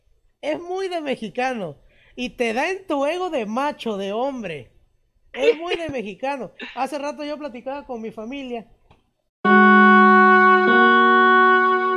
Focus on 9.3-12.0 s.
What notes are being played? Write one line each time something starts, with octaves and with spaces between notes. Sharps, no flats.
G#3 F#4
A#3 F#4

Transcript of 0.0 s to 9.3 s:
Es muy de mexicano. Y te da en tu ego de macho, de hombre. Es muy de mexicano. Hace rato yo platicaba con mi familia.